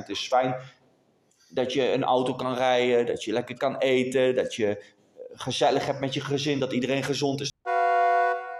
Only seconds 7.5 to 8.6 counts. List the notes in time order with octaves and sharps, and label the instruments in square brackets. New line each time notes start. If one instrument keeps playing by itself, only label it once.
[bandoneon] F#4 B4 [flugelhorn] F5